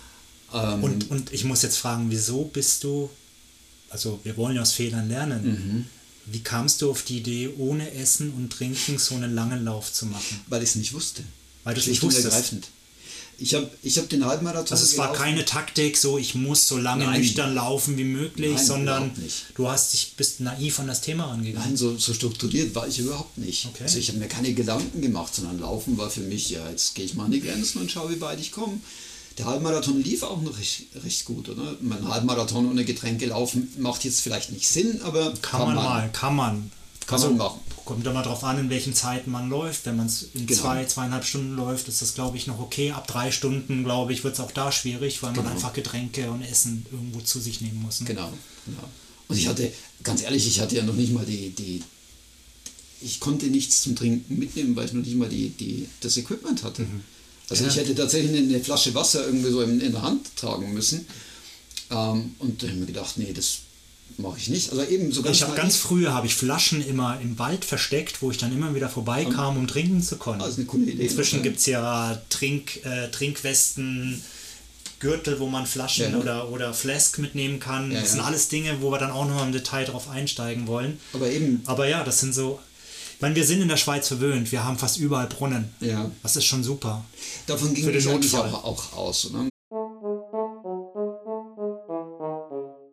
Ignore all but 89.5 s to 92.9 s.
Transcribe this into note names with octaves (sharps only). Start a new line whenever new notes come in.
A3
G#3
A3
F#3
G#3
A3
G#3
E3
D#3
C#3